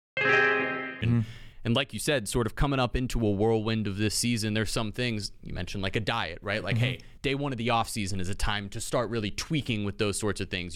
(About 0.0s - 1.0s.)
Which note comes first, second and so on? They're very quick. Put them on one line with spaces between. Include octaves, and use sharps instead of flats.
C5 G#4 C4 G4 D#5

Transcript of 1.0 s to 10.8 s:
And and like you said, sort of coming up into a whirlwind of this season, there's some things you mentioned like a diet, right? Like, Mm-hmm. hey, day one of the off season is a time to start really tweaking with those sorts of things.